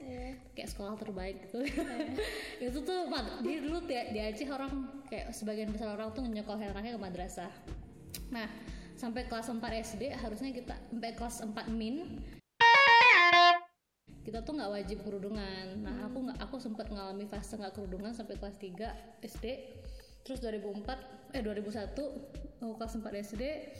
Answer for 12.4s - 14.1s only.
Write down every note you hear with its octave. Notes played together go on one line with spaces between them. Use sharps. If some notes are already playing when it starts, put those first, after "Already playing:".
A#4
C#5
A#4
B4
F4
F4